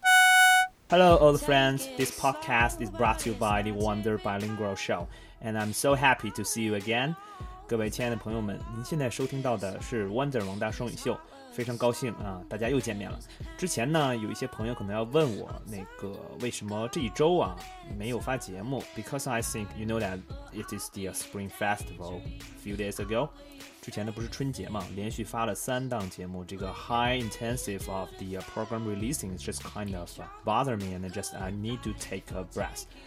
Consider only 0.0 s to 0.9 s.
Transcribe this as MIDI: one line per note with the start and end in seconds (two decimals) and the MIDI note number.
0.05 0.61 78